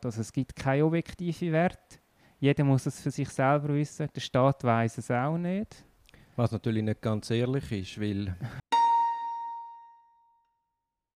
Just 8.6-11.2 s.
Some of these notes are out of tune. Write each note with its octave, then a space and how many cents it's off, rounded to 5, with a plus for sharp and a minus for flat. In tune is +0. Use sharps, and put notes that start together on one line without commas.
A#5 -5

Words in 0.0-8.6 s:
Also es gibt keine objektive Wert. Jeder muss es für sich selber wissen. Der Staat weiß es auch nicht. Was natürlich nicht ganz ehrlich ist, weil